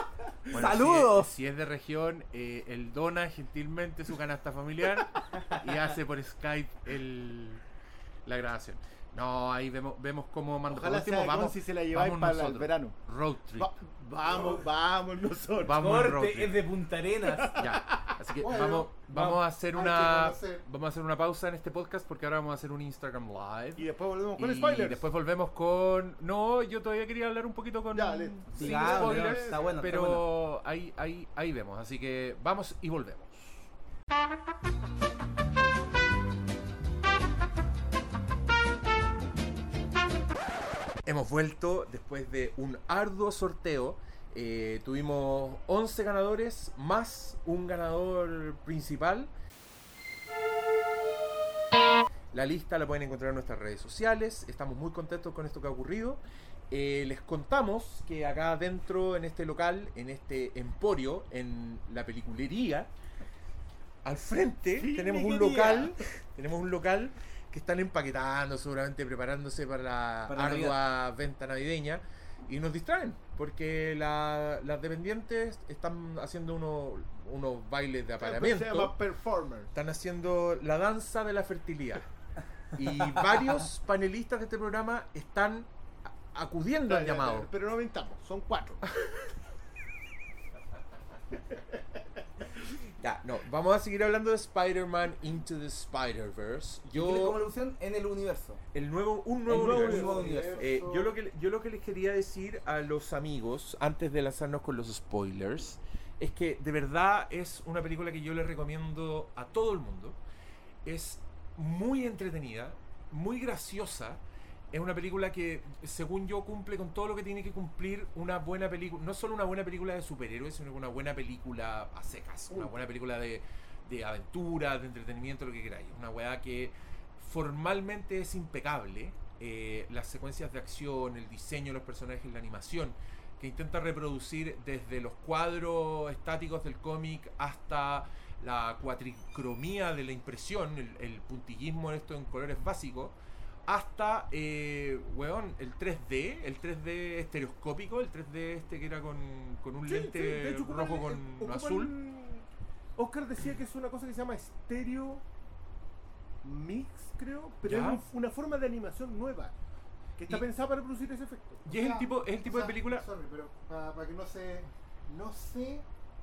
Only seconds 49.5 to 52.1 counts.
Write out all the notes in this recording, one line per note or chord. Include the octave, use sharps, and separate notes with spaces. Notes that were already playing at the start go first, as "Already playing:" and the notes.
C7
A4 F5
D#5
A#3 B5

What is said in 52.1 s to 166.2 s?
La lista la pueden encontrar en nuestras redes sociales. Estamos muy contentos con esto que ha ocurrido. Eh, les contamos que acá dentro, en este local, en este emporio, en la peliculería, al frente Sí, tenemos un quería. local. Tenemos un local que están empaquetando, seguramente preparándose para la Para ardua venta navideña. Y nos distraen, porque la- las dependientes están haciendo uno- unos bailes de Se apareamiento. llama performer. Están haciendo la danza de la fertilidad. Y varios panelistas de este programa están acudiendo al llamado. Pero no mentamos, son cuatro. Ya, no, vamos a seguir hablando de Spider-Man Into the Spider-Verse. Yo... Como evolución en el universo. el nuevo, un nuevo El nuevo universo. nuevo universo. Eh, yo, lo que, yo lo que les quería decir a los amigos, antes de lanzarnos con los spoilers, es que de verdad es una película que yo les recomiendo a todo el mundo. Es muy entretenida, muy graciosa. Es una película que, según yo, cumple con todo lo que tiene que cumplir una buena película. No solo una buena película de superhéroes, sino una buena película a secas. Una buena película de, de aventura, de entretenimiento, lo que queráis. Una weá que formalmente es impecable. Eh, las secuencias de acción, el diseño de los personajes, la animación, que intenta reproducir desde los cuadros estáticos del cómic hasta la cuatricromía de la impresión, el, el puntillismo en esto en colores básicos, hasta, eh, weón, el 3D, el 3D estereoscópico, el 3D este que era con, con un Sí, sí, lente de hecho, ocupan- rojo con eh, ocupan- azul. Oscar decía que es una cosa que se llama estéreo mix, creo, pero Ya. es un- una forma de animación nueva que está Y- pensada para producir ese efecto. Y es el tipo, es el tipo o de película... Sorry, pero para, que no se. No sé